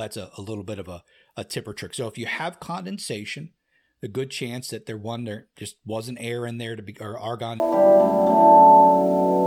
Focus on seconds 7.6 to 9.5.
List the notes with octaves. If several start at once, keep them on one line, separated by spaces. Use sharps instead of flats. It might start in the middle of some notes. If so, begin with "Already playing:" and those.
Already playing: B3 D4 E4
D3 F#3 G3 G4
F#2 A3 A4
D3 F#3 A3 A4
F#2
D3 F#3
B2